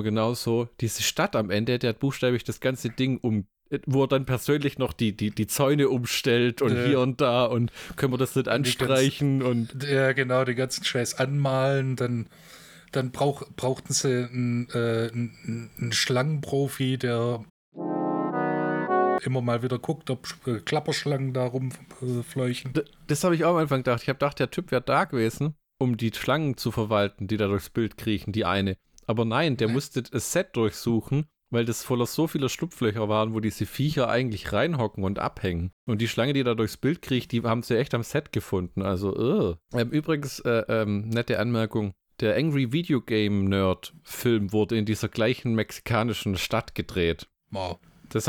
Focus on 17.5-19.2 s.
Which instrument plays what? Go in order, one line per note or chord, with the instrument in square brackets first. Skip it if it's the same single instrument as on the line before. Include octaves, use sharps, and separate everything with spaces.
[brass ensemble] D3 F3 G#3 C4 D#4
D#3 F#3 B3
B2 G#3 C#4 F#4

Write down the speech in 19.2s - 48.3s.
immer mal wieder guckt, ob äh, Klapperschlangen da rumfleuchen. Das, das habe ich auch am Anfang gedacht. Ich habe gedacht, der Typ wäre da gewesen, um die Schlangen zu verwalten, die da durchs Bild kriechen, die eine. Aber nein, der musste das Set durchsuchen weil das voller so vieler Schlupflöcher waren, wo diese Viecher eigentlich reinhocken und abhängen. Und die Schlange, die da durchs Bild kriecht, die haben sie echt am Set gefunden. Also, ähm, übrigens, äh, ähm, nette Anmerkung. Der Angry Video Game Nerd Film wurde in dieser gleichen mexikanischen Stadt gedreht. Wow. Das